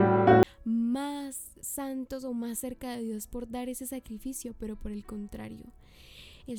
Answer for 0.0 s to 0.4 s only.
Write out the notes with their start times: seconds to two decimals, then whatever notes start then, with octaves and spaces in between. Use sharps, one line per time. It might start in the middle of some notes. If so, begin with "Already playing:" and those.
Already playing: A2 G3 F#4 G4
0.27 A2 F#4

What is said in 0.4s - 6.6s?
más santos o más cerca de Dios por dar ese sacrificio, pero por el contrario. El